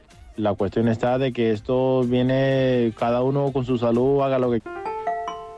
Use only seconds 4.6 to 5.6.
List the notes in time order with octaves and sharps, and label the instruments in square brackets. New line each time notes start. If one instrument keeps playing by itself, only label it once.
[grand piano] F4
G4
[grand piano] A4 [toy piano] A5
[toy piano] F5
C6